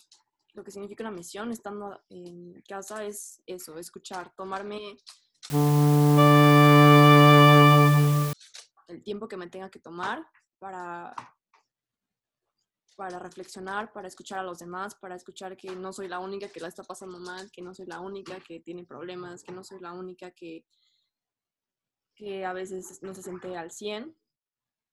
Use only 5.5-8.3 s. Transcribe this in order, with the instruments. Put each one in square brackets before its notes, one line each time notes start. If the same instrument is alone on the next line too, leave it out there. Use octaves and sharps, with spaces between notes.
[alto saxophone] D3
[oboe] D5